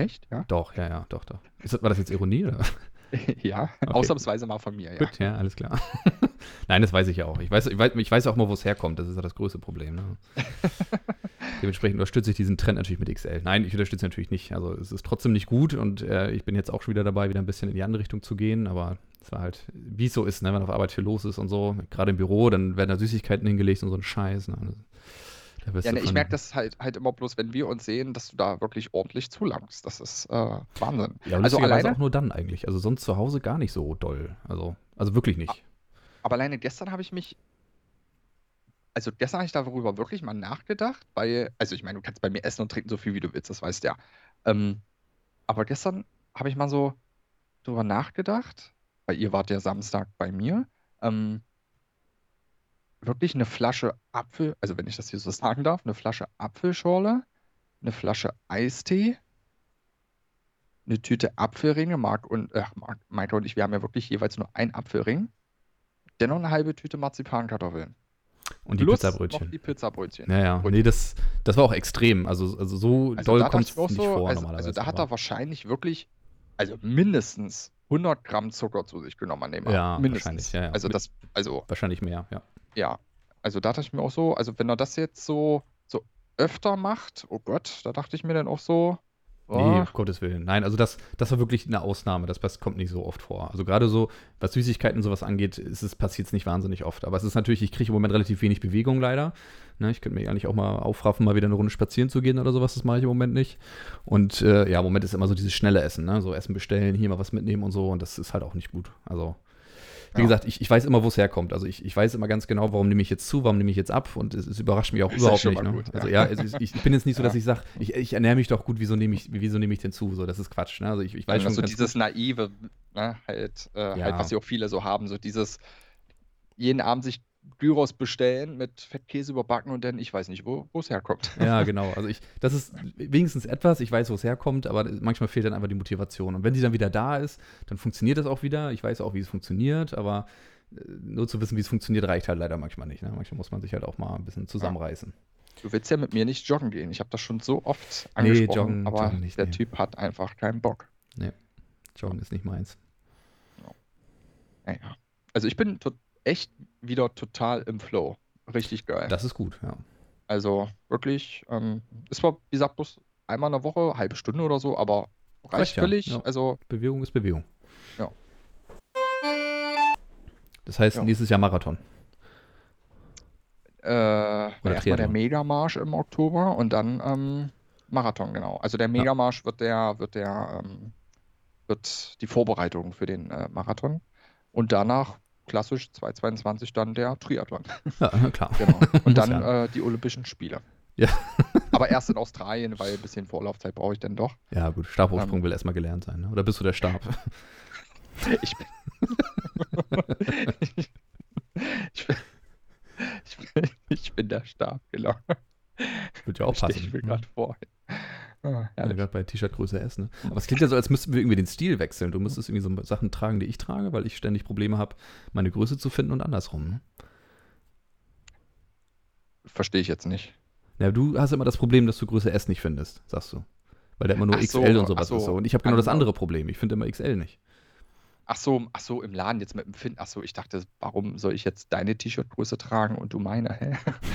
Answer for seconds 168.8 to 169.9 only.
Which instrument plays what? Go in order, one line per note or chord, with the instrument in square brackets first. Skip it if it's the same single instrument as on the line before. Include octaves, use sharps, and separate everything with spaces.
[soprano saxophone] C5
D4
A5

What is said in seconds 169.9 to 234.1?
Das heißt, Ja. nächstes Jahr Marathon. äh, erstmal der. Megamarsch im Oktober und dann ähm, Marathon, genau. Also der Megamarsch wird der, wird der, ähm, wird die Vorbereitung für den äh, Marathon und danach klassisch 2022 dann der Triathlon. Ja, klar. Genau. Und dann ja. äh, die Olympischen Spiele. Ja. Aber erst in Australien, weil ein bisschen Vorlaufzeit brauche ich dann doch. Ja, gut. Stabhochsprung Ähm. will erstmal gelernt sein. Ne? Oder bist du der Stab? Ich bin. ich, bin ich, bin ich bin der Stab, genau. Wird ja auch passen. ich mir ne? gerade vor. Ah, Ja, gerade bei T-Shirt Größe S, ne? Aber es klingt ja so, als müssten wir irgendwie den Stil wechseln. Du müsstest irgendwie so Sachen tragen, die ich trage, weil ich ständig Probleme habe, meine Größe zu finden und andersrum. Ne? Verstehe ich jetzt nicht. Ja, du hast immer das Problem, dass du Größe S nicht findest, sagst du. Weil da immer nur Ach so, XL und sowas so. ist so. Und ich habe genau das Genau. andere Problem. Ich finde immer XL nicht. Ach so, ach so, im Laden jetzt mit dem Finden. Ach so, ich dachte, warum soll ich jetzt deine T-Shirt-Größe tragen und du meine? Hä?